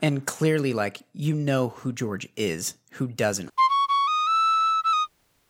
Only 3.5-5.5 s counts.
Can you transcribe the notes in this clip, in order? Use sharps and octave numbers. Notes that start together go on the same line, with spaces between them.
C6
C#6
C#6
D#6
E6
E6
D#6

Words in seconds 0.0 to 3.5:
And clearly, like you know who George is, who doesn't,